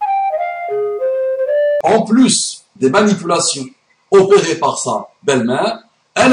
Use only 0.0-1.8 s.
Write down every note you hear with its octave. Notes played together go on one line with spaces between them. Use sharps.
G#5
G5
D#5
F5
G#4
C5
C5
D5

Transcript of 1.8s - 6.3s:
en plus des manipulations opérées par sa belle-mère, elle